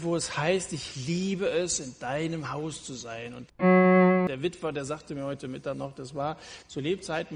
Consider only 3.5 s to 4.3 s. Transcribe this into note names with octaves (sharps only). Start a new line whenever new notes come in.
F#3